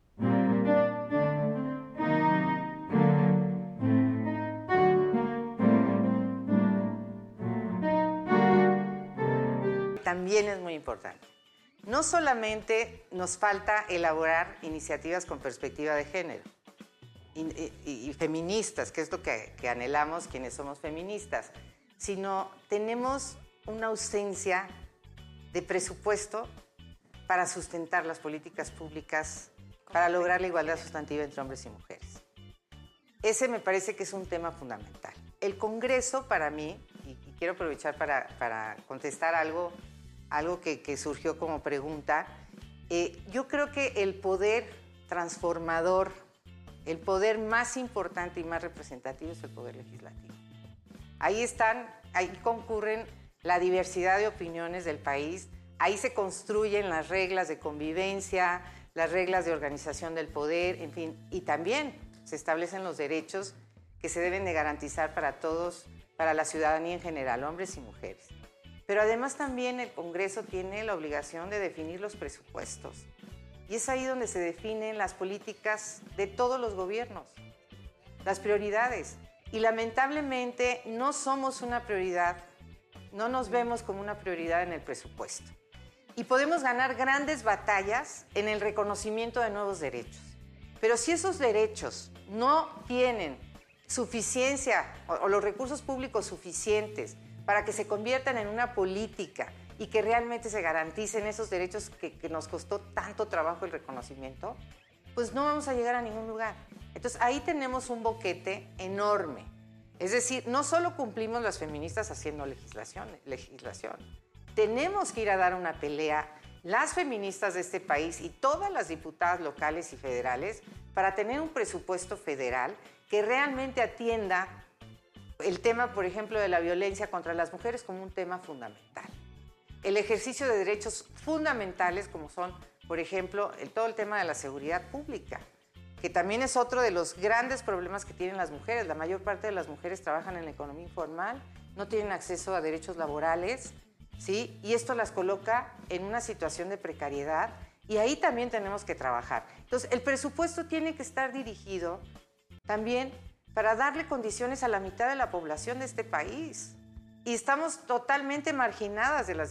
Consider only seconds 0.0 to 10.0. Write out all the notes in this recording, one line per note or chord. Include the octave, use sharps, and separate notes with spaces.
A#2 G3 A#3 C4
D4
D3 A3 D4
C4
C3 D#3 F#3 A#3 D#4
D3 F#3 A#3
A2 A3 C4
D#4
D3 F#3 A3 F#4
A#3
A2 G3 A#3 C4
C4
A2 G3 A#3 D4
A#2 F#3 A3
D#4
D3 G3 A#3 F#4
C3 D#3 G3 A#3 A4
G4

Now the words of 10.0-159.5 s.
también es muy importante. No solamente nos falta elaborar iniciativas con perspectiva de género y, feministas, que es lo que, que anhelamos quienes somos feministas, sino tenemos una ausencia de presupuesto para sustentar las políticas públicas para lograr la igualdad sustantiva entre hombres y mujeres. Ese me parece que es un tema fundamental. El Congreso para mí, y, quiero aprovechar para, contestar algo, algo que, surgió como pregunta, eh, yo creo que el poder transformador, el poder más importante y más representativo es el poder legislativo. Ahí están, ahí concurren la diversidad de opiniones del país, Ahí se construyen las reglas de convivencia, las reglas de organización del poder, en fin, y también se establecen los derechos que se deben de garantizar para todos, para la ciudadanía en general, hombres y mujeres. Pero además también el Congreso tiene la obligación de definir los presupuestos. Y es ahí donde se definen las políticas de todos los gobiernos, las prioridades. Y lamentablemente no somos una prioridad no nos vemos como una prioridad en el presupuesto. Y podemos ganar grandes batallas en el reconocimiento de nuevos derechos. Pero si esos derechos no tienen suficiencia o, los recursos públicos suficientes para que se conviertan en una política y que realmente se garanticen esos derechos que, nos costó tanto trabajo el reconocimiento, pues no vamos a llegar a ningún lugar. Entonces ahí tenemos un boquete enorme. Es decir, no solo cumplimos las feministas haciendo legislación, legislación. Tenemos que ir a dar una pelea las feministas de este país y todas las diputadas locales y federales para tener un presupuesto federal que realmente atienda el tema, por ejemplo, de la violencia contra las mujeres como un tema fundamental. El ejercicio de derechos fundamentales como son, por ejemplo, el, todo el tema de la seguridad pública, que también es otro de los grandes problemas que tienen las mujeres. La mayor parte de las mujeres trabajan en la economía informal, no tienen acceso a derechos laborales, ¿sí? Y esto las coloca en una situación de precariedad y ahí también tenemos que trabajar. Entonces, el presupuesto tiene que estar dirigido también para darle condiciones a la mitad de la población de este país. Y estamos totalmente marginadas de las